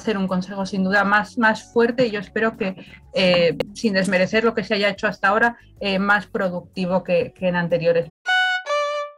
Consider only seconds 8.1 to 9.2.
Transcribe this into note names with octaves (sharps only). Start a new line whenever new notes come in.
F#5
D5